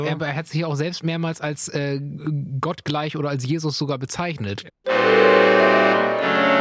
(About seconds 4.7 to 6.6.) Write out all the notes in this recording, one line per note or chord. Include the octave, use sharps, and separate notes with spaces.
A#2 G3 C4 D#4 F#4 C5
B4
A4
A#4
C#5
E5
D#5
D5
C#3 F#3 A3 D4 D5
C#5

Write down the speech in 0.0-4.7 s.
er, er hat sich ja auch selbst mehrmals als äh, Gott gleich oder als Jesus sogar bezeichnet.